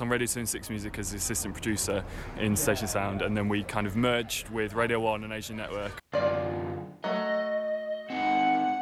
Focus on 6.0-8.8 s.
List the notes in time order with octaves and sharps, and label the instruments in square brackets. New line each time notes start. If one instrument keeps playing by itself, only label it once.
[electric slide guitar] F#2 D3 [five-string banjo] F4 D5
[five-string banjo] F#3 A3 [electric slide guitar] D#5
[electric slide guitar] C4 D#4 [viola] F#5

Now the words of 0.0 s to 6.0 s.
on Radio 2 and 6 Music as the assistant producer in Station Sound, and then we kind of merged with Radio 1 and Asian Network